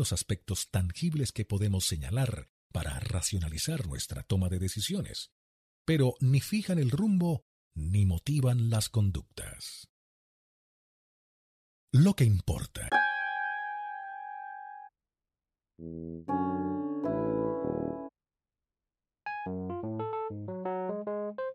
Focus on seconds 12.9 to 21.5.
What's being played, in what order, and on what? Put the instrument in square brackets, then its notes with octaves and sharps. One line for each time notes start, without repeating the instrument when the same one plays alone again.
[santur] G5 G#5
[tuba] E2
[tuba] F#2 [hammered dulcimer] D3 C#4
[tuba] A1 [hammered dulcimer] E4 B4
[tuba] D#1
[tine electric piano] G#5
F#2
F4
A2
A4
A4
G#2
F#3
F#3
G#3
G#3
C5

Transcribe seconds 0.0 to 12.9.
los aspectos tangibles que podemos señalar para racionalizar nuestra toma de decisiones, pero ni fijan el rumbo ni motivan las conductas. Lo que importa